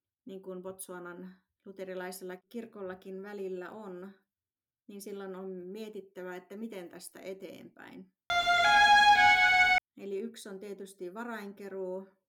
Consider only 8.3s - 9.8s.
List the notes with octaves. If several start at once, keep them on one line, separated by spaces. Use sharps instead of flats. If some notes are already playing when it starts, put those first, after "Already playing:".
Already playing: F5
G#5
F#5